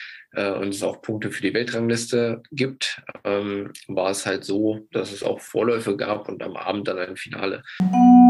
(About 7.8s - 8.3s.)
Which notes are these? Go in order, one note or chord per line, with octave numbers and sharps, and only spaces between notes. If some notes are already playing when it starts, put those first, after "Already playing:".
Already playing: F#3
B3 F#5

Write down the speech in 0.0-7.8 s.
äh, und es auch Punkte für die Weltrangliste gibt, ähm, war es halt so, dass es auch Vorläufe gab und am Abend dann ein Finale.